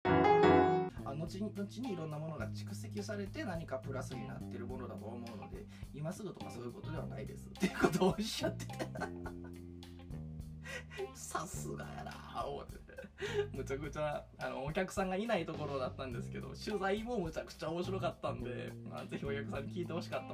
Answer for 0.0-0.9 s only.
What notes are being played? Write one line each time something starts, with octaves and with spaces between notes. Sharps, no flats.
F#2 E3 F#4
G#4
F#2 E3 F#4